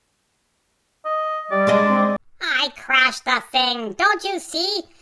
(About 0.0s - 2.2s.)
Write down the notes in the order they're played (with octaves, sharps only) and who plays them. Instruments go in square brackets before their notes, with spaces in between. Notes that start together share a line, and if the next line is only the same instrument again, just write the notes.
[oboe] D#5
[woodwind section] G3 [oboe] D5
[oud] G#3 D4 D#5
[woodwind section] C4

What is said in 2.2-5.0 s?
I crashed the thing. Don't you see?